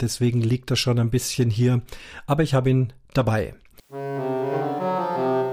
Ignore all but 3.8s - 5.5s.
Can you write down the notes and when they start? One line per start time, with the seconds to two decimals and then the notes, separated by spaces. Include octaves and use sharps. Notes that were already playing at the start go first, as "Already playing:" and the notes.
3.91 C#3
4.16 C3
4.40 C#3
4.51 D#3
4.59 D3
4.78 F#3
4.96 F3
5.15 C3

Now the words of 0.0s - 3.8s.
Deswegen liegt er schon ein bisschen hier. Aber ich habe ihn dabei.